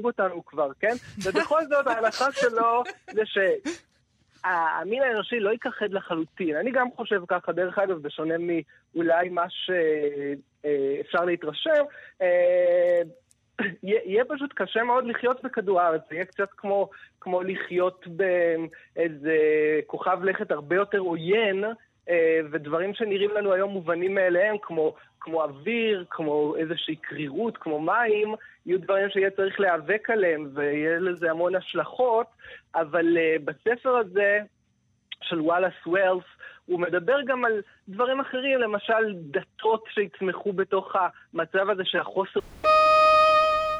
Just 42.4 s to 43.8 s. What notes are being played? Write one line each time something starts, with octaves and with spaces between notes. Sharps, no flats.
D#5